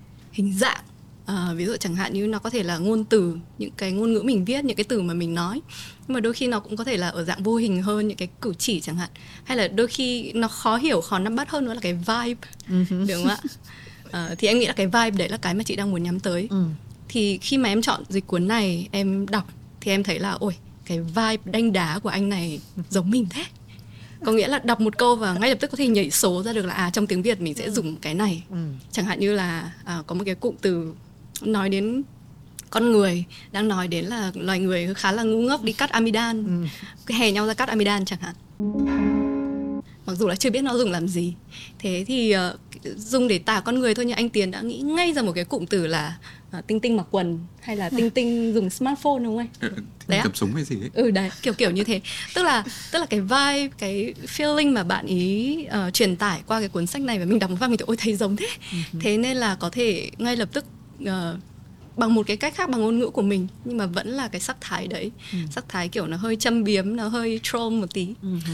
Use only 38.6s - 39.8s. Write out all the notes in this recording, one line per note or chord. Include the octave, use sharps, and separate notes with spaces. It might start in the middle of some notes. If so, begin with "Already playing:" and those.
Already playing: G#3
C#4
G#3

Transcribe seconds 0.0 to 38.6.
hình dạng à, ví dụ chẳng hạn như nó có thể là ngôn từ những cái ngôn ngữ mình viết những cái từ mà mình nói nhưng mà đôi khi nó cũng có thể là ở dạng vô hình hơn những cái cử chỉ chẳng hạn hay là đôi khi nó khó hiểu khó nắm bắt hơn nữa là cái vibe uh-huh. đúng không ạ à, thì em nghĩ là cái vibe đấy là cái mà chị đang muốn nhắm tới uh. thì khi mà em chọn dịch cuốn này em đọc thì em thấy là ôi cái vibe đanh đá của anh này giống mình thế có nghĩa là đọc một câu và ngay lập tức có thể nhảy số ra được là à trong tiếng việt mình sẽ ừ. dùng cái này ừ. chẳng hạn như là à, có một cái cụm từ nói đến con người đang nói đến là loài người khá là ngu ngốc đi cắt amidan ừ. cái hè nhau ra cắt amidan chẳng hạn